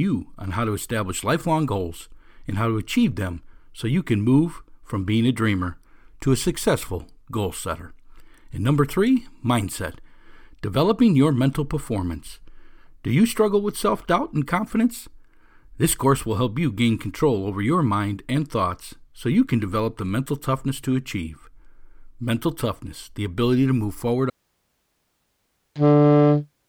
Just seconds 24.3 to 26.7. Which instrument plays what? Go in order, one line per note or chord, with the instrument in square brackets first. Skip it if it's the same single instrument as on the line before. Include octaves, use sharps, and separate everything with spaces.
[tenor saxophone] D3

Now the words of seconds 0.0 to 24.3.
you on how to establish lifelong goals and how to achieve them so you can move from being a dreamer to a successful goal setter. And number three, mindset, developing your mental performance. Do you struggle with self doubt and confidence? This course will help you gain control over your mind and thoughts so you can develop the mental toughness to achieve. Mental toughness, the ability to move forward